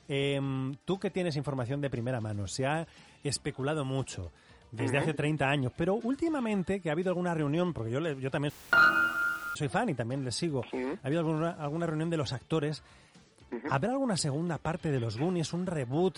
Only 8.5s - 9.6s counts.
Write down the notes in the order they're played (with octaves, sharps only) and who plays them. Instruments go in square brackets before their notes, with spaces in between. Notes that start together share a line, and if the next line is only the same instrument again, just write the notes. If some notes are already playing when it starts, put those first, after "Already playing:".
[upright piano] F6
D#6
F#6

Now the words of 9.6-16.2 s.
soy fan y también les sigo, ha habido alguna, alguna reunión de los actores ¿Habrá alguna segunda parte de los Goonies, un reboot?